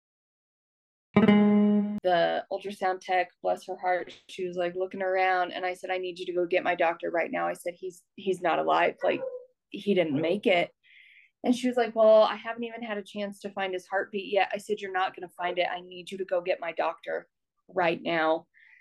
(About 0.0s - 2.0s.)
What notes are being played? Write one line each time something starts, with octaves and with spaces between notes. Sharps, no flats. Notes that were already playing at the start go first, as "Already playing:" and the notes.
G#3
A3
G#3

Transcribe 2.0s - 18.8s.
the ultrasound tech bless her heart she was like looking around and i said i need you to go get my doctor right now. I said he's he's not alive like he didn't make it. And she was like well i haven't even had a chance to find his heartbeat yet. I said you're not going to find it. I need you to go get my doctor right now.